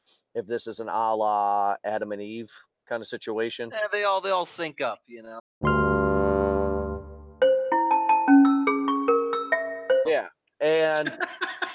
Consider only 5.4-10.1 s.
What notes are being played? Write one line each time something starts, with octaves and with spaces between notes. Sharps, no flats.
D2 G2 C6 F6
C5
E4
A5
A5
C#4
E6
G#4
C#6
A#4
E6
E5
C5